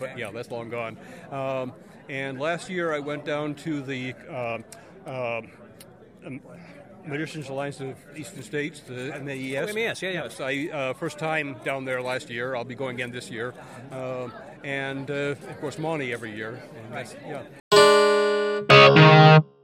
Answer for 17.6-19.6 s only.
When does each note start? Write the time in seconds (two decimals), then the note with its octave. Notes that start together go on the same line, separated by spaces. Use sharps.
17.72 G#3 D4
18.70 C#2 C#5 D#5
18.96 D#3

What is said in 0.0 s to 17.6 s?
But yeah, that's long gone. Um, and last year I went down to the. Um, Magicians Alliance of Eastern States, the MAES. MES, yeah, yeah. Yes, I uh, first time down there last year. I'll be going again this year, um, and uh, of course Monty every year. And that's- yeah.